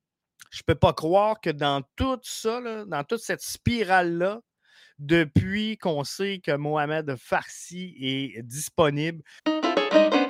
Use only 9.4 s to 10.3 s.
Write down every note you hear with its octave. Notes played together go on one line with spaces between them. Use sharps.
D#4
C4 E4 F4 A4
G#4 A4 C#5
G3 G#3 D#4 D#5
B3 C#4 D4 C5